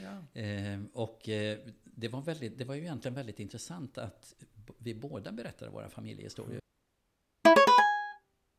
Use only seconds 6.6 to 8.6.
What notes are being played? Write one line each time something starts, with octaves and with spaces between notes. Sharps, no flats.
E4
C#5
B4
G#5